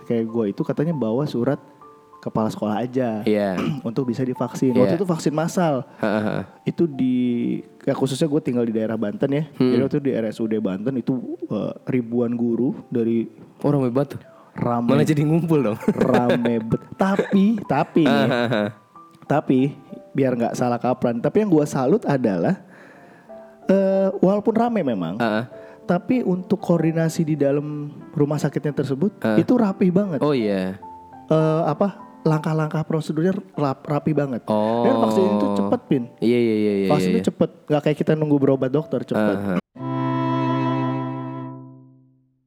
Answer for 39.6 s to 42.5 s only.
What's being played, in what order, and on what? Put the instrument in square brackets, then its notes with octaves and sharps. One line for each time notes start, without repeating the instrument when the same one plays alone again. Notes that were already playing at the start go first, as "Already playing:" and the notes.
[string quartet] C3 E4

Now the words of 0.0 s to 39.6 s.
kayak gue itu katanya bawa surat kepala sekolah aja Iya. untuk bisa divaksin. Iya. Waktu itu vaksin massal. Heeh. Itu di ya khususnya gue tinggal di daerah Banten ya. Hmm. Jadi waktu di RSUD Banten itu eh, ribuan guru dari Oh, banget tuh. rame Malah jadi ngumpul dong. rame bet. tapi tapi nih, tapi biar nggak salah kaprah. Tapi yang gua salut adalah eh walaupun rame memang, Heeh. tapi untuk koordinasi di dalam rumah sakitnya tersebut itu rapih banget. Oh iya. Eh, apa langkah-langkah prosedurnya rap, rapi banget. Oh. Dan vaksin itu cepet pin. Iya iya iya iya. Vaksin iya. itu cepet, nggak kayak kita nunggu berobat dokter cepet.